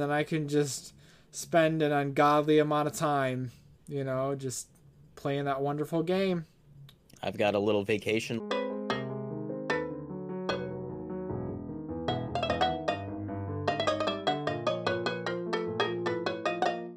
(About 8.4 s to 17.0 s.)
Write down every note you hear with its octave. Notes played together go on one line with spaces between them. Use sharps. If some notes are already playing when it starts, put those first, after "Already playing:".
Already playing: G#3
C4 B4 C#5
G#3
C3 G#4 A#4
G#3
D#3
C4
D#2 A4 B4
D3
F#3
F#3
F1 B4 C#5
F#3
D#2
F#3
E1
E1
D#3
E2
E1 E5 F#5
E1
F5
E5
E2 D#5 F5
E5 F#5
D#3
G2 D#5 F5
G#1
G2
D3
G#1 D#5 F5
E5
G#1 C#5 D#5
D#5
G3 D5 E5
D3 E5 F#5
A#2 D#5 F5
F3 C#5 D#5
A#2 B4 C#5
F3 B4 C#5
F3 A#4 C5
A3
A4 B4
A#2
G#4 A#4
F3
A2 A4 B4
A2 B4 C#5
F3 D#5 F5
F#5
A#3 D#5 F5